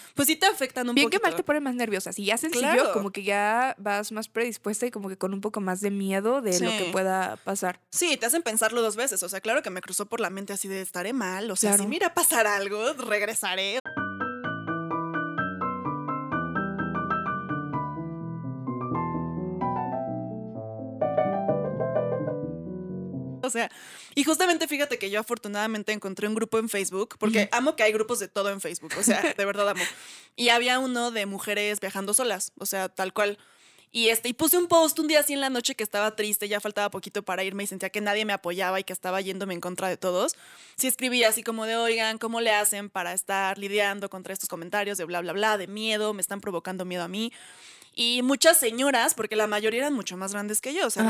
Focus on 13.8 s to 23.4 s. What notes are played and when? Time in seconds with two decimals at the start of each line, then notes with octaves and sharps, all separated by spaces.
13.86 G6
13.97 G2 D6 F#6
14.20 B3 E6 G6
14.44 A1 D6 F#6
14.67 E3 D6 F#6
14.91 E3 B5 D6
15.14 D4 D6 F#6
15.38 F#2 E6 G6
15.61 B3 C6 E6
15.85 D3 B5 D6
16.08 C4 C6 E6
16.31 E2 D6 F#6
16.55 G3 E6 G6
16.78 E2 E6 G6
16.95 D6 F#6
17.03 G3
17.10 E6 G6
17.26 F#1 D6 F#6
17.49 D3 D6 F#6
17.73 D2 B5 D6
17.96 E3
18.20 E1
18.44 C3
18.67 B2 C6
18.81 D6
18.91 E2 A5 C6
19.14 E2
19.37 F#3
19.61 B2 G5 B5
19.76 F#5 A5
19.85 C4
19.92 E5 G5
20.07 B1
20.31 A3
20.55 A2
20.79 C4
21.01 A1 D5 F#5
21.17 D5 F#5
21.25 G3
21.33 E5 G5
21.48 D2 B4 D5
21.64 C5
21.72 E1
21.80 C5 E5
21.95 E1 B4 D5
22.12 C5
22.19 D3
22.27 B4 D5
22.42 E2
22.66 F#3
22.89 F#1
23.13 C3